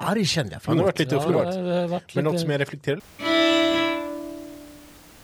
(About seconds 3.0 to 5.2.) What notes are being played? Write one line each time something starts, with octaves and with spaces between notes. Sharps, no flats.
D4 E4